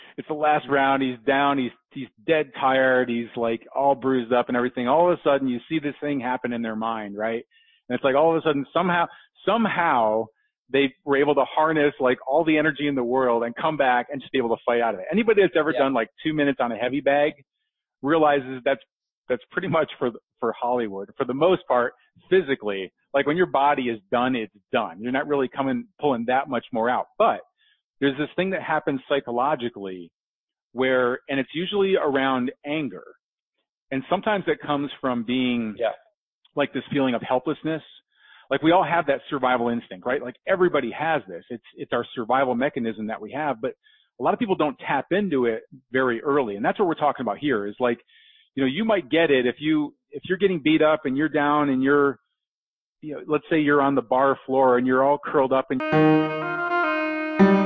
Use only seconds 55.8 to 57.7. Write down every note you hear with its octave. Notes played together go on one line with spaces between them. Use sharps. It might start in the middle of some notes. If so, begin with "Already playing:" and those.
Already playing: D#4
D#3
D#4
F4
F4
F4
D#4
G3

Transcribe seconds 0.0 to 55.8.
it's the last round, he's down, he's he's dead tired, he's like all bruised up and everything. All of a sudden you see this thing happen in their mind, right? And it's like all of a sudden somehow somehow they were able to harness like all the energy in the world and come back and just be able to fight out of it. Anybody that's ever yeah. done like two minutes on a heavy bag realizes that's that's pretty much for for Hollywood. For the most part, physically, like when your body is done, it's done. You're not really coming pulling that much more out. But there's this thing that happens psychologically where, and it's usually around anger. And sometimes it comes from being yeah. like this feeling of helplessness like we all have that survival instinct, right? Like everybody has this. It's, it's our survival mechanism that we have, but a lot of people don't tap into it very early. And that's what we're talking about here is like, you know, you might get it if you, if you're getting beat up and you're down and you're, you know, let's say you're on the bar floor and you're all curled up and